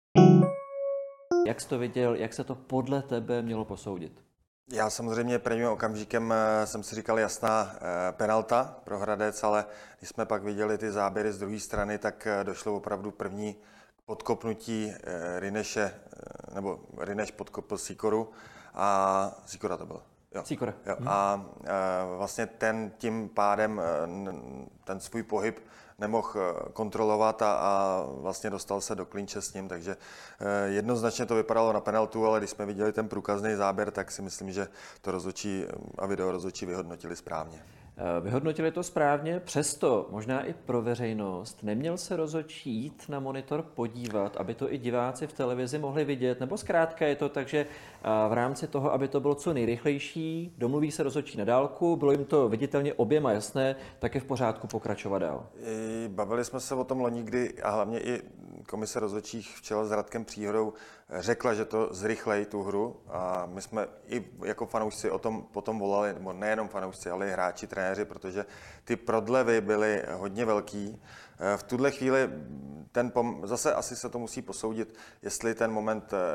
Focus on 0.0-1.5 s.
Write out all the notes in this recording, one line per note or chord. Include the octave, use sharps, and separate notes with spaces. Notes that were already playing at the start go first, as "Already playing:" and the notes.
D3 F3 G3 E4 F#4
C#5
F4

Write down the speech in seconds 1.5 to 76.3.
Jak jsi to viděl? Jak se to podle tebe mělo posoudit? Já samozřejmě prvním okamžikem eh, jsem si říkal jasná eh, penalta pro Hradec, ale když jsme pak viděli ty záběry z druhé strany, tak eh, došlo opravdu první podkopnutí Rineše, nebo Rineš podkopl Sikoru a Sikora to byl. Jo. Jo. A, a vlastně ten tím pádem ten svůj pohyb nemohl eh, kontrolovat a, a vlastně dostal se do klinče s ním, takže jednoznačně to vypadalo na penaltu, ale když jsme viděli ten průkazný záběr, tak si myslím, že to rozhodčí a video rozhodčí vyhodnotili správně. Eh, vyhodnotili to správně, přesto možná i pro veřejnost. Neměl se rozhodčí jít na monitor podívat, aby to i diváci v televizi mohli vidět, nebo zkrátka je to tak, že v rámci toho, aby to bylo co nejrychlejší, domluví se rozhodčí na dálku, bylo jim to viditelně oběma jasné, tak je v pořádku pokračovat dál. Bavili jsme se o tom loni, kdy a hlavně i komise rozhodčích v čele s Radkem Příhodou řekla, že to zrychlejí tu hru. A my jsme i jako fanoušci o tom potom volali, nebo nejenom fanoušci, ale i hráči, trenéři, protože ty prodlevy byly hodně velký. V tuhle chvíli ten pom- zase asi se to musí posoudit, jestli ten moment